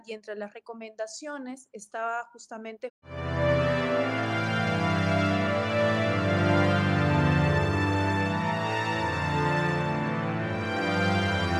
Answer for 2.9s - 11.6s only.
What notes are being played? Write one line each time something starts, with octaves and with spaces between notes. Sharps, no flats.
E2 C3 E3 D5
E5
A2 E3 F5
G5
G2 E3 F5
E5
A2 E3 D5
E5
G2 D3 F3 F5
G5
E2 D3 F3 A5
A5
G2 E3
A2 E3 A#5
A5
F2 D3 F3 A5
A2 E3
G2 F3 G5
F5
F2 E3 G5